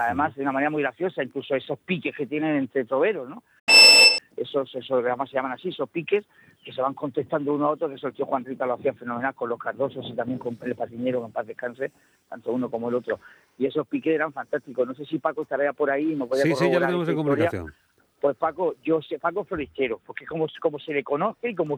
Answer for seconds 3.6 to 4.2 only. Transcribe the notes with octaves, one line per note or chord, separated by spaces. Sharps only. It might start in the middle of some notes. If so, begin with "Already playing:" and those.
E7